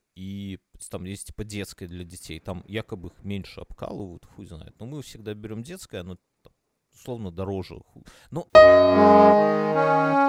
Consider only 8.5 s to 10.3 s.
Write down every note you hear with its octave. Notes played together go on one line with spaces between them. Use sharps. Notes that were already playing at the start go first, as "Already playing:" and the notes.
F#2 D#5
G#3
D#3
C#4